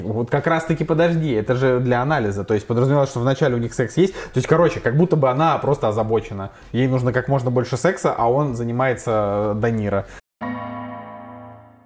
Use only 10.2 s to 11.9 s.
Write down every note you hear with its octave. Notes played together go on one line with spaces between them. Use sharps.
A1 E2 F5 B5 C#6 A#6